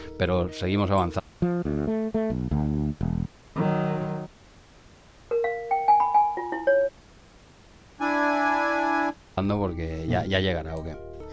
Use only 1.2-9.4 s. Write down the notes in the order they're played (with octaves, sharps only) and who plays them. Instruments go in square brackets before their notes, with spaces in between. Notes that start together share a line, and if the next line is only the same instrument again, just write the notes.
[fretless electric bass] F3
D2
A3
A3
B1
D2
E1
[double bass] D#3 F#3
[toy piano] A#4
F5
G5
G#5
B5
G#5
F4
E4
C#5
[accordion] D4 E4 G#5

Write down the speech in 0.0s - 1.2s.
pero seguimos avanzando